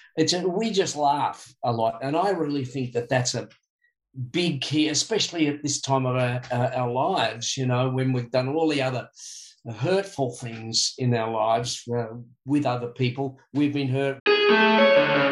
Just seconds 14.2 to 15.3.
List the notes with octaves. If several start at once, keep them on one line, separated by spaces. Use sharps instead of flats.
G#4
A3
C#5
D3
C#3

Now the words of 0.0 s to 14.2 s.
it's a, we just laugh a lot, and I really think that that's a big key, especially at this time of our, our, our lives. You know, when we've done all the other hurtful things in our lives uh, with other people, we've been hurt.